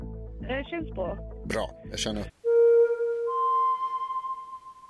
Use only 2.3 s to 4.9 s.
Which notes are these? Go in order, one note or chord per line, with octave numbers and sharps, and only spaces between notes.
A#4
C6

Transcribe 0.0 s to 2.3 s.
Det känns bra. Bra. Jag känner att